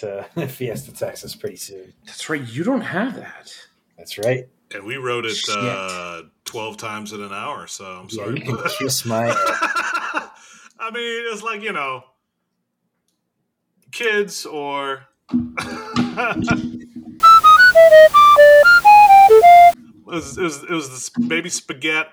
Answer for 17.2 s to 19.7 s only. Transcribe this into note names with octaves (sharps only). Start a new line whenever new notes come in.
E6
D#6
F#6
E5
D#5
D6
D5
F6
G#5
G5
A4
F5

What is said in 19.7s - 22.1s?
was, it was it was this baby spaghetti